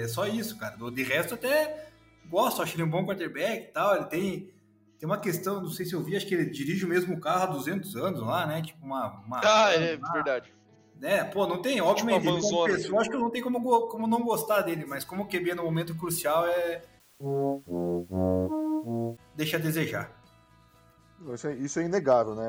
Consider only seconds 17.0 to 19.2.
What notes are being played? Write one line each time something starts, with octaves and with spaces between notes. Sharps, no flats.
C#3
F2
F#2
D#4
A#2